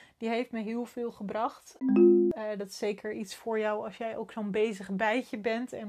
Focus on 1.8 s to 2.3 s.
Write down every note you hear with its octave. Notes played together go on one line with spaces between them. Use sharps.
C4
G#3
F4